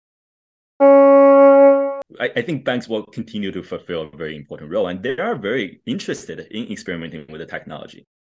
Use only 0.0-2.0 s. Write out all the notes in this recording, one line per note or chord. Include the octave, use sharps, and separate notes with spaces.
C#4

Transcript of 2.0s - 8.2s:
I, I, think banks will continue to fulfill a very important role, and they are very interested in experimenting with the technology,